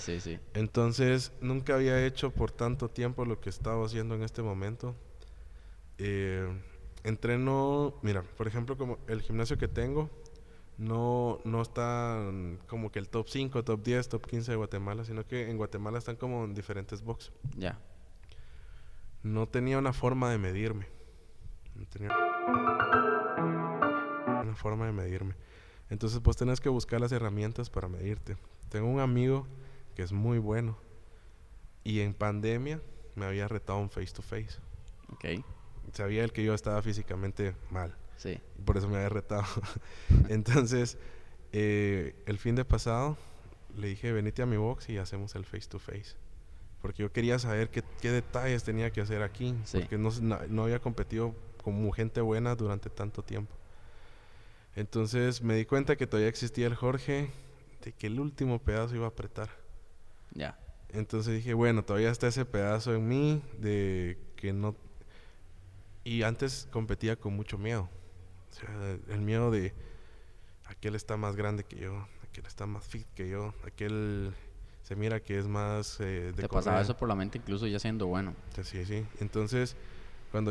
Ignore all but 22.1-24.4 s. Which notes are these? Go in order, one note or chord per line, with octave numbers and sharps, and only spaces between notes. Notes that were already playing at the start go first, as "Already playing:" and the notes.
Already playing: F4 D6 F6
B3
D6
E6
F6
B3 E6 G6
E3
D4 D6 F6
B2